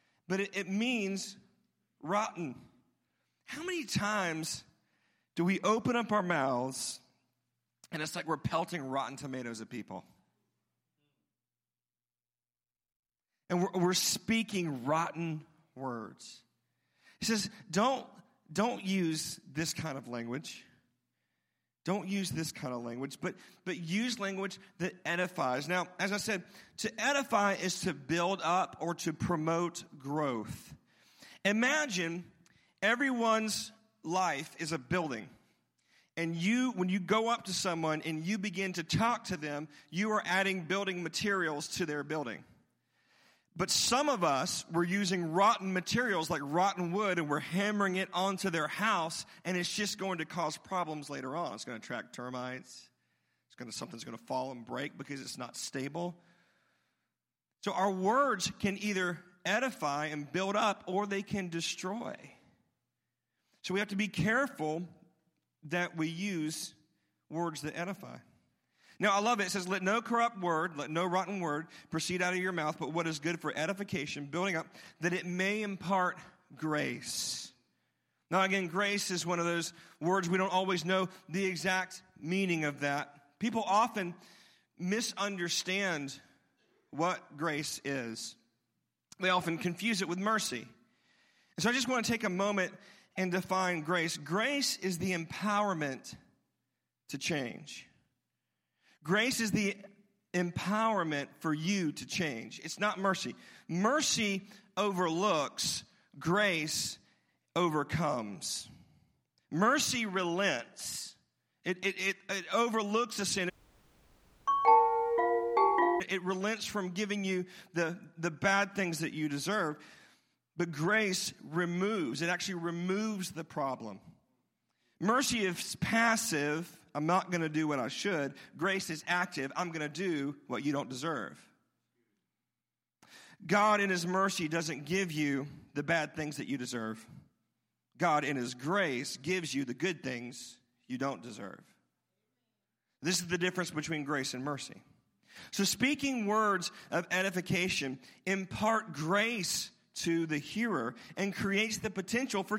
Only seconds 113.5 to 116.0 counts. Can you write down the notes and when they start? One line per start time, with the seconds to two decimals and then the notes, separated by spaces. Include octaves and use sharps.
114.47 C#6
114.65 A#4 G5 A5
115.18 F4 F5
115.57 G4 G#5 A5
115.78 F4 F5